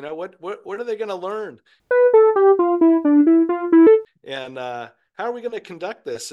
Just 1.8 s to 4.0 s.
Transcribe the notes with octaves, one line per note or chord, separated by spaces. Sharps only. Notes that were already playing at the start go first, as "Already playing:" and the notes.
B4
A4
G4
F4
E4
D4
E4
F4
E4
A4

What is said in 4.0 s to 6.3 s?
And uh, how are we going to conduct this?